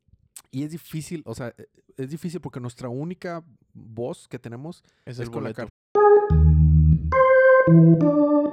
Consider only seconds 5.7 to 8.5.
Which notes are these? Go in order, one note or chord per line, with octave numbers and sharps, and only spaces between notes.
G#4
D#2
C5
E3
D4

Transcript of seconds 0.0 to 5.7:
Y es difícil, o sea, es difícil porque nuestra única voz que tenemos Es con la,